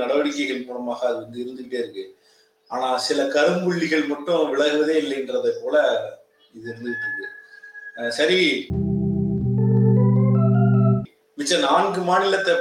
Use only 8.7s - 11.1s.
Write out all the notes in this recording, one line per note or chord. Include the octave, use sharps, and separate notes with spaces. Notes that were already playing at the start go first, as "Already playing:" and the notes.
Already playing: E2 C3 E3 G3
B2 G3
A4
A4
B4
C5
E5
F5
E5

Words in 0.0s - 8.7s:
நடவடிக்கைகள் மூலமாக அது வந்து இருந்துகிட்டே இருக்கு. ஆனா சில கரும்புள்ளிகள் மட்டும் விலகுவதே இல்லைன்றதை போல இது இருந்துகிட்டு இருக்கு. சரி